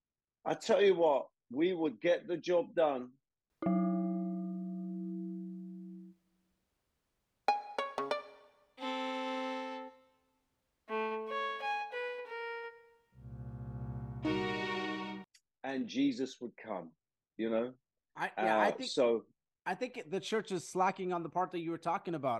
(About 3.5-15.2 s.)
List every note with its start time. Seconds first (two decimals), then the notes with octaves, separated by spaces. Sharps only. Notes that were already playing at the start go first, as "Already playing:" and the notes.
3.62 F#3 E4
7.48 G#5
7.78 C#5
7.98 C#3
8.11 D5
8.79 C4 A4
10.89 A3
11.28 C#5
11.62 G#5
11.93 B4
12.27 A#4
13.16 C2 A#2
14.25 G3 D#4 F#4 A#4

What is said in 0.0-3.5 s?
I tell you what we would get the job done